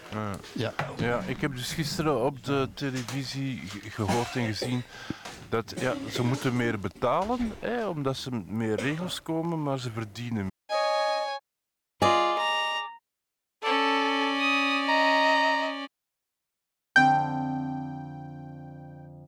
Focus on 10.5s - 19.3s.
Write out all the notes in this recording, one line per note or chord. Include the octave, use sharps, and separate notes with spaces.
C#5 D#5 G#5
F4 G#4 D5 D#5
A#5
C#4 A4 D5
D#6
D#5 A#5
F2 D3 C4 G5